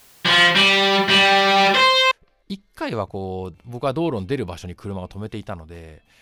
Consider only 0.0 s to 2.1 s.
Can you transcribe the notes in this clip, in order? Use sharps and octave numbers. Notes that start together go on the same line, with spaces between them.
F3
G3
G3
C5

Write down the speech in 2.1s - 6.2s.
一回はこう、僕は道路に出る場所に車を止めていたので、